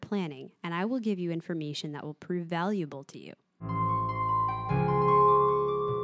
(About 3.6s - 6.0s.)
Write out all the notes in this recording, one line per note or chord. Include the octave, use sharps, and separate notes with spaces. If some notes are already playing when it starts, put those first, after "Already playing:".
Already playing: A1 A2 F3
C6
C#6
C6
B5
G5
C#2 C#3 F3 G#5
C6
C6
C#6
D6
C#6
D6
B2